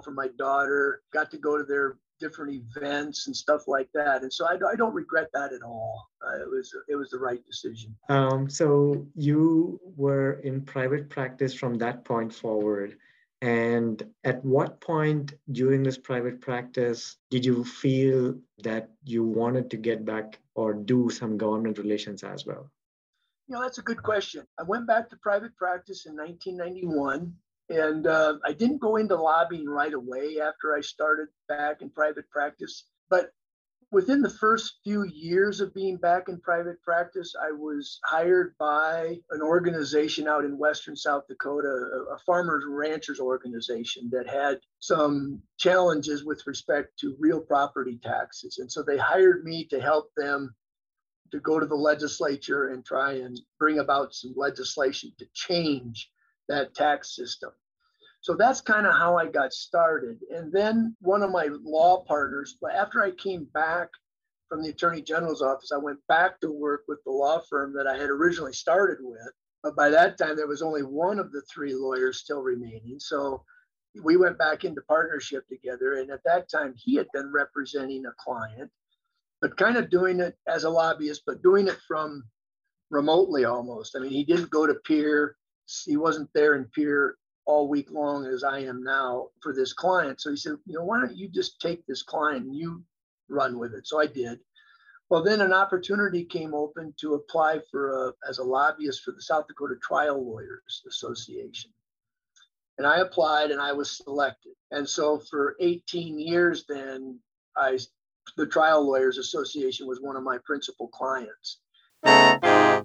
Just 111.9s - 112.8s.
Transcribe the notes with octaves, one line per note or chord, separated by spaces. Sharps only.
C#3 A3 B3 D#4 A4 A#5
G#2 C3 D#4 F4 G4 G#4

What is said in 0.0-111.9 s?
for my daughter, got to go to their different events and stuff like that. And so I, I don't regret that at all. Uh, it was it was the right decision. Um, so you were in private practice from that point forward. And at what point during this private practice did you feel that you wanted to get back or do some government relations as well? You know, that's a good question. I went back to private practice in 1991, and uh, I didn't go into lobbying right away after I started back in private practice. But within the first few years of being back in private practice, I was hired by an organization out in Western South Dakota, a, farmers and ranchers organization that had some challenges with respect to real property taxes. And so they hired me to help them to go to the legislature and try and bring about some legislation to change that tax system. So that's kind of how I got started. And then one of my law partners, after I came back from the Attorney General's office, I went back to work with the law firm that I had originally started with. But by that time, there was only one of the three lawyers still remaining. So we went back into partnership together. And at that time, he had been representing a client, but kind of doing it as a lobbyist, but doing it from remotely almost. I mean, he didn't go to Pierre, he wasn't there in Pierre all week long as I am now for this client. So he said, you know, why don't you just take this client and you run with it? So I did. Well, then an opportunity came open to apply for a, as a lobbyist for the South Dakota Trial Lawyers Association. And I applied and I was selected. And so for 18 years, then I, the Trial Lawyers Association was one of my principal clients.